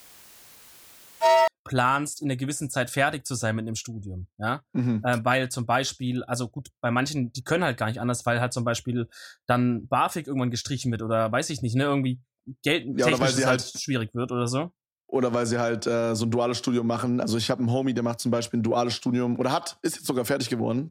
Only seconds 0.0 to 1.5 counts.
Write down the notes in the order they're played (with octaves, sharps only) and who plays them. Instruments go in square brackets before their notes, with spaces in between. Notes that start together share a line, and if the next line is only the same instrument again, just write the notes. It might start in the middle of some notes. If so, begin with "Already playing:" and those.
[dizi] E5 [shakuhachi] A#5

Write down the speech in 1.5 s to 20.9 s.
planst, in einer gewissen Zeit fertig zu sein mit einem Studium, ja, mhm. äh, weil zum Beispiel, also gut, bei manchen, die können halt gar nicht anders, weil halt zum Beispiel dann BAföG irgendwann gestrichen wird oder weiß ich nicht, ne, irgendwie Geld ja, sie halt, halt schwierig wird oder so. Oder weil sie halt äh, so ein duales Studium machen. Also ich habe einen Homie, der macht zum Beispiel ein duales Studium oder hat, ist jetzt sogar fertig geworden.